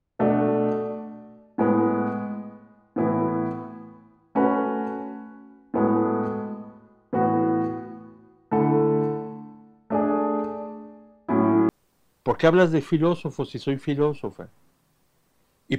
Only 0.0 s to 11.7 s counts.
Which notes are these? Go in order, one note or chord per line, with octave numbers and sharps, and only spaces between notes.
B2 A3 D4 A4
A2 G#3 B3
A2 E3 B3 E4
A3 C#4 F#4 B4
A2 G#3 B3 F#4 A4
A2 E3 B3 F#4
D3 A3 E4 A4
A3 D4 G#4
A2 F#3 C#4 E4